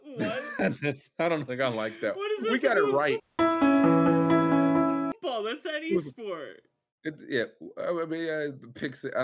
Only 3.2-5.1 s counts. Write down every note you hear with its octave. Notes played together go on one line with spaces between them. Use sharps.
E4
C#4
E3
E3
E4
C#4
E4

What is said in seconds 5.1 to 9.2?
Football. That's any sport. It, yeah, I mean, uh, the picks. I